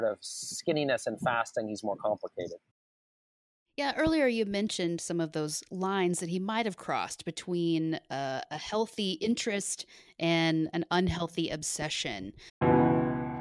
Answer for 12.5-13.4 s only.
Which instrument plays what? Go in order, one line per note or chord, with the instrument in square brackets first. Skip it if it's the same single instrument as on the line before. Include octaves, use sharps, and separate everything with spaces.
[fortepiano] C#2 F#2 B2 E3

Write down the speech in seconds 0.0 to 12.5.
of skinniness and fasting, he's more complicated. Yeah, earlier you mentioned some of those lines that he might have crossed between uh, a healthy interest and an unhealthy obsession.